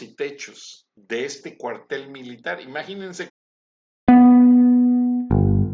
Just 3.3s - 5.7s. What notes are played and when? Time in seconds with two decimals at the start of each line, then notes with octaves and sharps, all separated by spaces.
4.08 B3
5.31 G1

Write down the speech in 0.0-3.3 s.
y techos de este cuartel militar. Imagínense